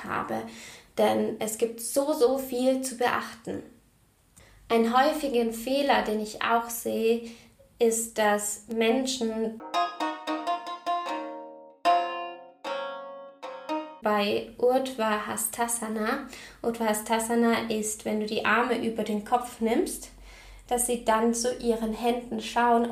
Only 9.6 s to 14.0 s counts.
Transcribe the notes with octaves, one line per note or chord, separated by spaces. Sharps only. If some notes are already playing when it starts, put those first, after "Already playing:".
Already playing: C3 D#3 F#3
F4 G#4
D#4 F#4
C3 D#3 A#3 D#4 F#4
F4
F4
F4
D#3 A#3 C#4
C#3 F#3 C4 F4
C3 F#3 A#3 C#4
C3 F#3 C#4
D#4